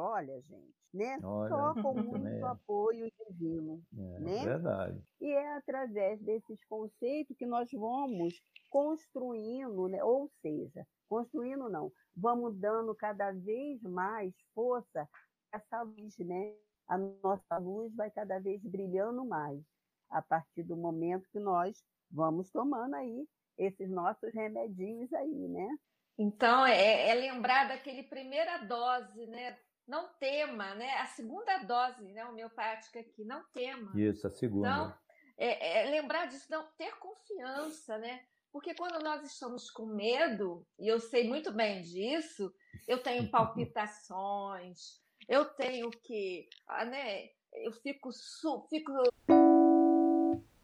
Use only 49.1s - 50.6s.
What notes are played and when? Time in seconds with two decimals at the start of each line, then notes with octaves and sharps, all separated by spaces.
49.29 C#4 E4 D5 F#5